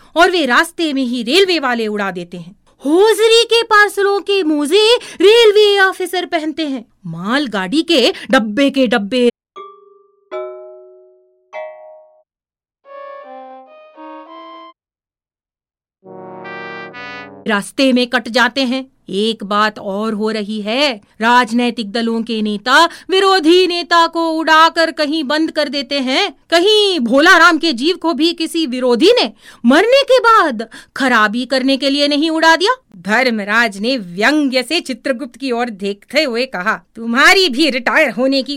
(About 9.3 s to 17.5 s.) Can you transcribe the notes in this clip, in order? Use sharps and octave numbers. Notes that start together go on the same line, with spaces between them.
G4 G#4 D6
F#4 A#4 C5 D#5 G#5 E6
D#5 F5 F#5 G#5 A#5 C#6
C#5 D5
C4
D#5
D#4 C#5
E4 C6
A#2 D#3 F#3
G4
G2 C#3 B3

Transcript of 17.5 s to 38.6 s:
रास्ते में कट जाते हैं। एक बात और हो रही है। राजनैतिक दलों के नेता, विरोधी नेता को उड़ाकर कहीं बंद कर देते हैं। कहीं भोला राम के जीव को भी किसी विरोधी ने मरने के बाद खराबी करने के लिए नहीं उड़ा दिया? धर्मराज ने व्यंग्य से चित्रगुप्त की ओर देखते हुए कहा, तुम्हारी भी रिटायर होने की